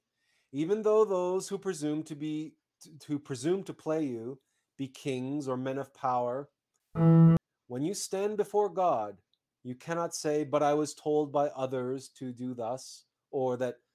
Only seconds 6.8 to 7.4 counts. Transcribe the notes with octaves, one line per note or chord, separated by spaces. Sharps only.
E3